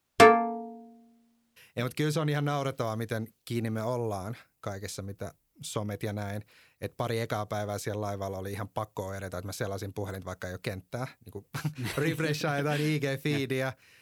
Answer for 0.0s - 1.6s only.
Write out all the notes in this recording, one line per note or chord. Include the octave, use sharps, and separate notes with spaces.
A#3 A4